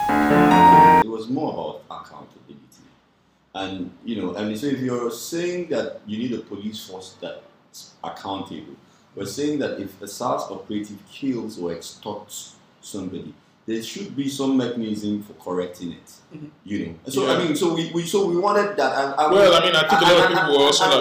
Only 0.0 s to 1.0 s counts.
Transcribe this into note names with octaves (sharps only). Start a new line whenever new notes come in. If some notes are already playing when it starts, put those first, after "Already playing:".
Already playing: G#5
D2
D3 F3
F2 A#5
D#3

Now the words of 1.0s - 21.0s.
It was more about accountability. And you know, and so if you're saying that you need a police force that's accountable, we're saying that if a SARS operative kills or extorts somebody, there should be some mechanism for correcting it. Mhm. You know. So Yeah. I mean, so we, we so we wanted that. And, and Well, I mean, I think a lot of people were also and- and